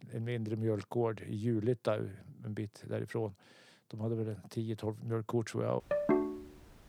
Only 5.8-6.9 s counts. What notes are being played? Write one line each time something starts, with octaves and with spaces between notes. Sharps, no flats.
D5
A3 D4 F#4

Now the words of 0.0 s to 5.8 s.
en mindre mjölkgård i Julita, en bit därifrån. De hade väl en 10-12 mjölkkor tror jag.